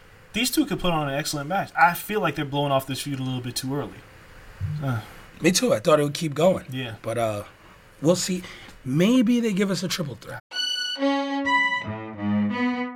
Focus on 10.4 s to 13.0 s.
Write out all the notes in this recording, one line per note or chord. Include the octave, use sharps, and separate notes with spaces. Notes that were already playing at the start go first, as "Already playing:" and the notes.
F#6
C#4
B5
A2
G#2
B3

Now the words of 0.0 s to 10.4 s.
These two could put on an excellent match. I feel like they're blowing off this feud a little bit too early. Me too. I thought it would keep going. Yeah. But uh, we'll see. Maybe they give us a triple threat.